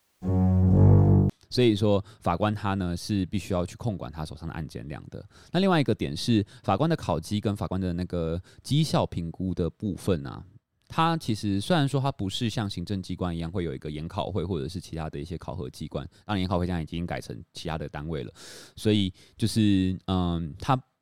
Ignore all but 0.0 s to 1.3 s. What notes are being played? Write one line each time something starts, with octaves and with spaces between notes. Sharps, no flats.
F#2
G1